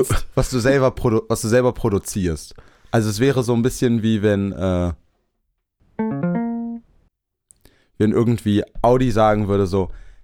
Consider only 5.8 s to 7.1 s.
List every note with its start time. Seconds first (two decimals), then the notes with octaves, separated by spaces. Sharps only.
5.99 A3
6.11 C#3
6.23 F3
6.35 A#3